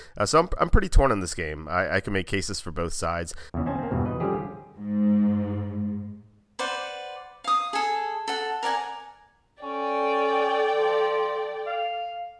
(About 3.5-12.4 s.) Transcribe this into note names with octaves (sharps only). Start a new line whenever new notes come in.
E2 C#3
C4 C#4 C5 D#5 G#5 A5
A#3 C4
E2 G2 B2
E3 B4 D#5
D3 F3 G3 C#4 G4 G#4
G#2
B4 C5 D5 F#5
F5 D#6
G#4 A4
A4 F#5
A#4 D5 F#5 G#5
C#4 A4 D5 G5
F3
F5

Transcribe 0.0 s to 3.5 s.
Uh, so I'm, I'm pretty torn on this game. I, I, can make cases for both sides.